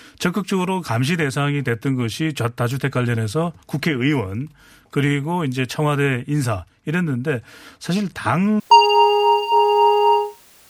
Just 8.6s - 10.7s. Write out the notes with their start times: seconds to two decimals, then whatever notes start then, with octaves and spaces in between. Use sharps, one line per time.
8.71 G#4 A#5
9.53 G#4